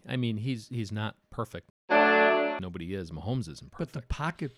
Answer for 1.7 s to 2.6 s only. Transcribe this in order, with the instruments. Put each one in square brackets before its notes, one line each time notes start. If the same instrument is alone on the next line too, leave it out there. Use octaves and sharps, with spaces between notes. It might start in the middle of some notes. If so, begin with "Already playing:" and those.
[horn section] F#3 A3 D4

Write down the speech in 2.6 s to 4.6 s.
Nobody is. Mahomes isn't perfect. But the pocket